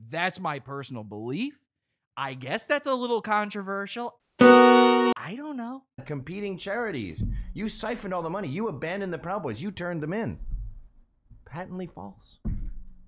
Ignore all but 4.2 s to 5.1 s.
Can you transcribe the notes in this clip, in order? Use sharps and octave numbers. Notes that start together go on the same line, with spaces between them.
B3 F#4 A#4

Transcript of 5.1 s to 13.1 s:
I don't know. competing charities. You siphoned all the money. You abandoned the Proud Boys. You turned them in. Patently false.